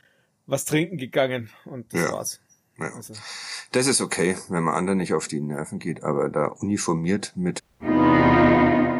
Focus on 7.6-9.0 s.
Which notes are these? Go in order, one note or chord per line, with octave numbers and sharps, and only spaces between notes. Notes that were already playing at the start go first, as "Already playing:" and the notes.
E2 C3 B3 D#4 F4